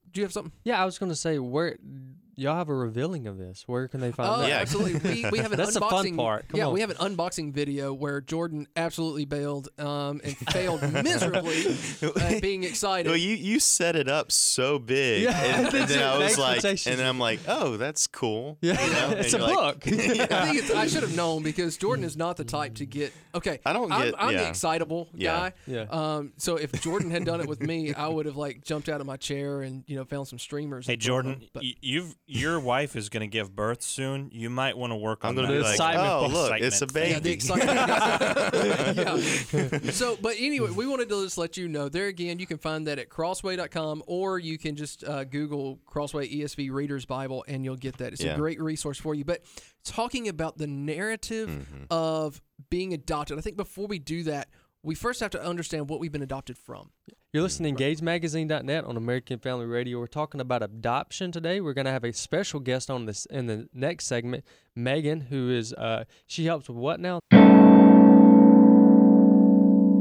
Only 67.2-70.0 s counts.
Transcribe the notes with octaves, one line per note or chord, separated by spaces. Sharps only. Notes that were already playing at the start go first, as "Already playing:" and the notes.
G3 A3 B3 C#4 D#4 A4